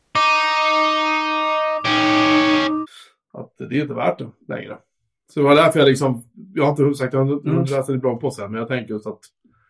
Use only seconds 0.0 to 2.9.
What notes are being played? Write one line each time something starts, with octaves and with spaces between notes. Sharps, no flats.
D#4 D6
C#4 D#4 G4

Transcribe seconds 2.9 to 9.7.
att det är inte värt det längre. Så det var därför jag liksom, jag har inte sagt, jag har inte Mm. läsa ditt blogg på sen, men jag tänker just att